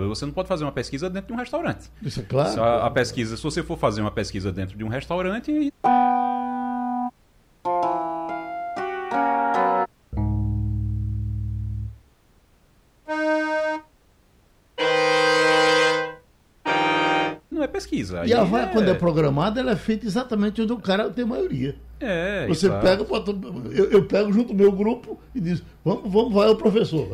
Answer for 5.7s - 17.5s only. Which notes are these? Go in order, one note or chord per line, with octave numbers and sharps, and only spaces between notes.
B3 G5
F3
E3
F5
F#4 G4
A#3 C#4
F#3 A#3 B3
C2 G#2
D#4
D#3 B4 C5
G2 D#3 F3 D#4 G5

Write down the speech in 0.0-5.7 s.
Você não pode fazer uma pesquisa dentro de um restaurante. Isso é claro. Se a, a pesquisa, se você for fazer uma pesquisa dentro de um restaurante, aí